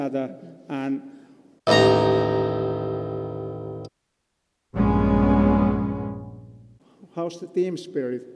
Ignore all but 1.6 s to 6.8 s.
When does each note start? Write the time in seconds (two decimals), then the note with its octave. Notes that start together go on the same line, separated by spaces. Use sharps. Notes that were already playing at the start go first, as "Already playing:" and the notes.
1.67 A1 D#2 A#5
4.74 A#1 G2 G#3 B3 C#4